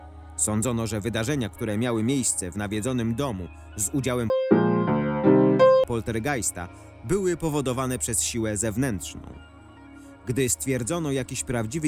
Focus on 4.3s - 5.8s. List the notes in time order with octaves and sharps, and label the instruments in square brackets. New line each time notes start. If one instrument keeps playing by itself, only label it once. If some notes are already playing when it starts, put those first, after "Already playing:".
Already playing: [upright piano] C5
A#2 F3 G#3
D2
C3 D#3 G3
C5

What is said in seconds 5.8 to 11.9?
poltergeista, były powodowane przez siłę zewnętrzną. Gdy stwierdzono jakiś prawdziwy